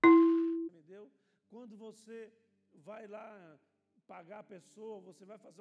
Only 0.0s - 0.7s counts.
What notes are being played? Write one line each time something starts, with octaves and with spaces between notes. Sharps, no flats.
E4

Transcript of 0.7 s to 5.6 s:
me deu. Quando você vai lá pagar a pessoa, você vai fazer